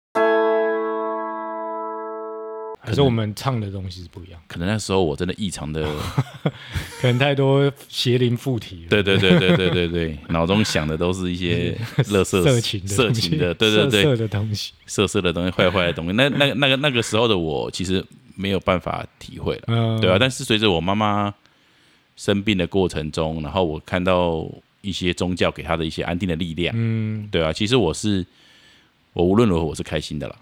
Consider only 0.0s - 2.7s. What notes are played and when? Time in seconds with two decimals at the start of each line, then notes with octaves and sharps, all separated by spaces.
0.15 A3 E4 G#5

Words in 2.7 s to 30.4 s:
还是我们唱的东西是不一样，可能那时候我真的异常的，可能太多邪灵附体了。对对对对对对对， 脑中想的都是一些乐色色情色情的，对对色色对，的东西。色色的东西、坏坏的东西。那那那个那个时候的我，其实没有办法体会了，嗯，对啊。但是随着我妈妈生病的过程中，然后我看到一些宗教给她的一些安定的力量，嗯对啊。其实我是我无论如何我是开心的啦。